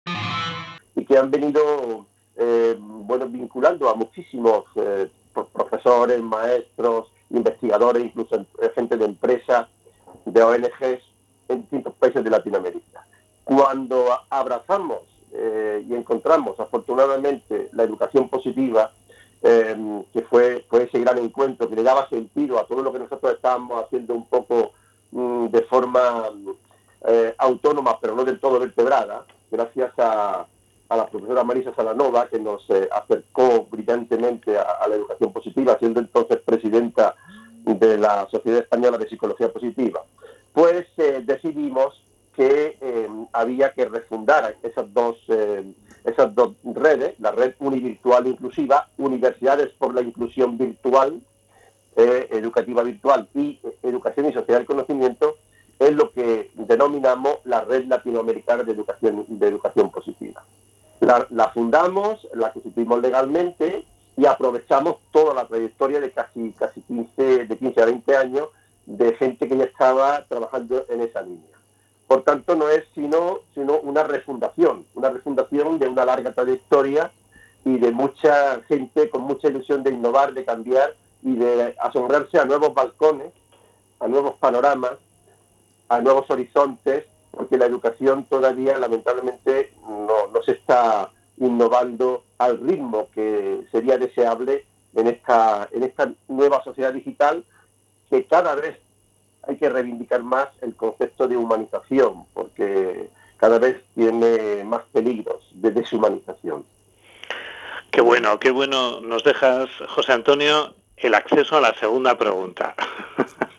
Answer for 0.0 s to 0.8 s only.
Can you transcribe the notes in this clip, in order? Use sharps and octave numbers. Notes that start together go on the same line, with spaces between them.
F3
G#2
C3
E3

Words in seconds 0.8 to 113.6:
y que han venido eh, bueno, vinculando a muchísimos eh, profesores, maestros, investigadores, incluso gente de empresas, de ONGs en distintos países de Latinoamérica. Cuando abrazamos eh, y encontramos afortunadamente la educación positiva, em, que fue, fue ese gran encuentro que le daba sentido a todo lo que nosotros estábamos haciendo un poco mm, de forma eh, autónoma, pero no del todo vertebrada, gracias a, la profesora Marisa Salanova, que nos eh, acercó brillantemente a, la educación positiva, siendo entonces presidenta de la Sociedad Española de Psicología Positiva, pues decidimos que eh, había que refundar esas dos, eh, esas dos redes, la red univirtual inclusiva, Universidades por la Inclusión Virtual, eh, Educativa Virtual y Educación y Sociedad del Conocimiento, es lo que denominamos la Red Latinoamericana de Educación, de educación Positiva. La, fundamos, la constituimos legalmente y aprovechamos toda la trayectoria de casi, casi 15, de 15 a 20 años de gente que ya estaba trabajando en esa línea. Por tanto, no es sino, sino una refundación, una refundación de una larga trayectoria y de mucha gente con mucha ilusión de innovar, de cambiar y de asombrarse a nuevos balcones, a nuevos panoramas, a nuevos horizontes, porque la educación todavía lamentablemente no, no se está innovando al ritmo que sería deseable en esta, en esta nueva sociedad digital que cada vez hay que reivindicar más el concepto de humanización, porque cada vez tiene más peligros de deshumanización. Qué bueno, qué bueno. Nos dejas, José Antonio, el acceso a la segunda pregunta.